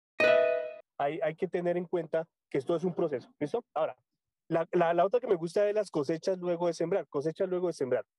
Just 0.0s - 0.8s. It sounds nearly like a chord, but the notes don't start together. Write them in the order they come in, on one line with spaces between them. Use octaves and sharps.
D#5 B4 E5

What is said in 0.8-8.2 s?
hay, hay que tener en cuenta que esto es un proceso. ¿Listo? Ahora, la, la, la, otra que me gusta es las cosechas luego de sembrar, cosechas luego de sembrar.